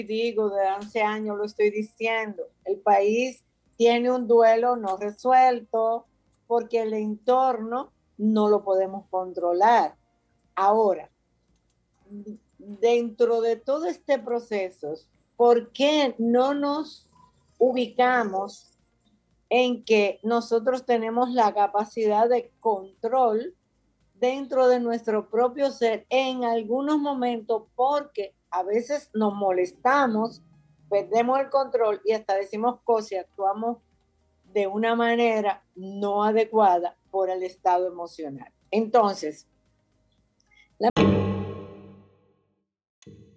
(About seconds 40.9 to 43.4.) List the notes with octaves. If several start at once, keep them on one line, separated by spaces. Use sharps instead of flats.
G2 D3 E3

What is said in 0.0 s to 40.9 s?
digo, de hace años lo estoy diciendo, el país tiene un duelo no resuelto porque el entorno no lo podemos controlar. Ahora, dentro de todo este proceso, ¿por qué no nos ubicamos en que nosotros tenemos la capacidad de control dentro de nuestro propio ser en algunos momentos porque a veces nos molestamos, perdemos el control y hasta decimos cosas y actuamos de una manera no adecuada por el estado emocional. Entonces, la